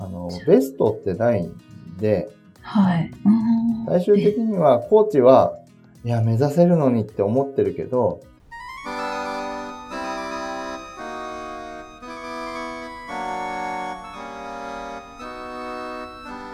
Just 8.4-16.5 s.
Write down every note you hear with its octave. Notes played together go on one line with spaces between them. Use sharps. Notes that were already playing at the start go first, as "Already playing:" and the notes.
A#5
B5
C6
C#6
G3 B3 D4 D6
E6
D#6
D6
D#6
G3 C4 E4 E6
D#6
D6
D#6
A#3 D#4 F#4
B3 E4 D6 D#6
C#6
D6
C6
C#6
B5
F#3 A#3 D4 C#6
E6
G3 A#3 C#4 D#6
B3 D#4 F#4 E6
G3 B3 D4